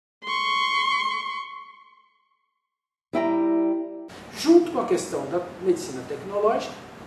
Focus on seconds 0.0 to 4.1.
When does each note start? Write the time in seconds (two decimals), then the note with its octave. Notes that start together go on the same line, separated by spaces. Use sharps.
0.24 C6 C#6
3.13 G3 E4 G5 A#5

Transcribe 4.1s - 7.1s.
Junto com a questão da medicina tecnológica,